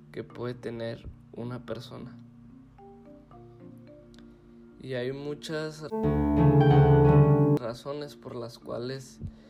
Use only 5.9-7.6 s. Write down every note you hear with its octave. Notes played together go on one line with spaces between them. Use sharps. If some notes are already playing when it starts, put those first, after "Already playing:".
Already playing: A3
D2
C#3 E3 A3
G5
D2 F#5
D3 G3 C#4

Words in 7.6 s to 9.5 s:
razones por las cuales